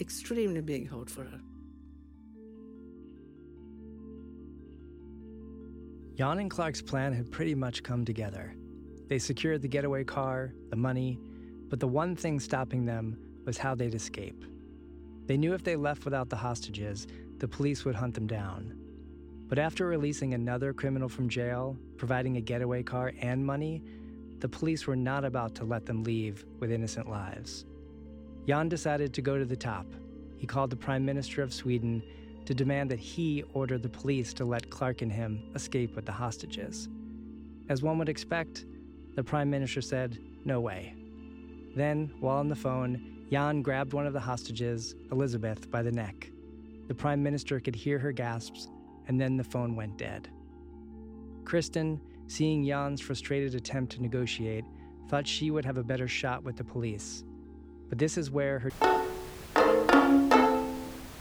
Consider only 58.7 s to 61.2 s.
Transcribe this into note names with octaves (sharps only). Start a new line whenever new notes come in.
F#4 A4
D#3 A3 C5
C#4 F4
C4 E4 A4